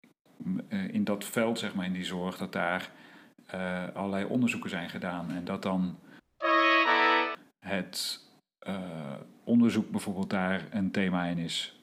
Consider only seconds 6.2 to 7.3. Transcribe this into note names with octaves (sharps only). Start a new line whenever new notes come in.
E4 C#5 D#5
B3 E4 A4 B4 D5 A#5